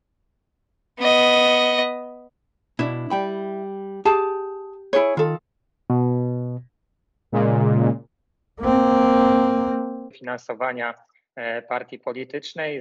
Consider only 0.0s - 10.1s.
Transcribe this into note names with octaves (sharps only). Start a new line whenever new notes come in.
B3 D#5
B2 D4 E4
G3 G5 B5
G4 G#4 A5
E4 G#4 C#5
D#3 F4 A4
B2
A#2 C#3 G#3
A#3 C4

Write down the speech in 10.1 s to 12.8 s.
finansowania partii politycznej,